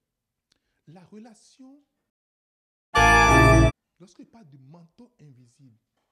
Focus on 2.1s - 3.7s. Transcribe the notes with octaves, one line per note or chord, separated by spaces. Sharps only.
A1 A#4 F5 G#5 A5 D6 F#6
A#1 C#3 E4 E5